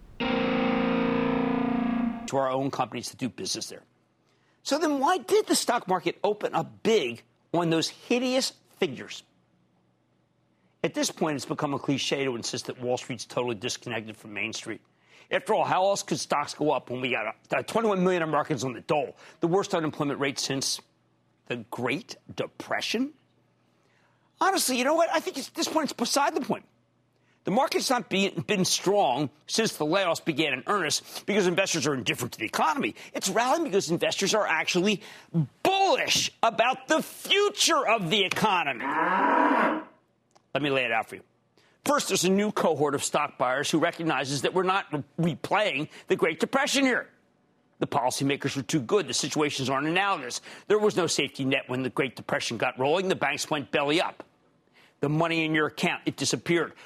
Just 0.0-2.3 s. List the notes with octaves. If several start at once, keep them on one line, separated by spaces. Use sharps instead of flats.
A#3 C4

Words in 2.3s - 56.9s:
to our own companies that do business there. So then why did the stock market open up big on those hideous figures? At this point, it's become a cliche to insist that Wall Street's totally disconnected from Main Street. After all, how else could stocks go up when we got uh, 21 million Americans on the dole, the worst unemployment rate since the Great Depression? honestly, you know what? I think at this point, it's beside the point. The market's not be, been strong since the layoffs began in earnest because investors are indifferent to the economy. It's rallying because investors are actually bullish about the future of the economy. Let me lay it out for you. First, there's a new cohort of stock buyers who recognizes that we're not replaying the Great Depression here. The policymakers were too good. The situations aren't analogous. There was no safety net when the Great Depression got rolling. The banks went belly up the money in your account, it disappeared.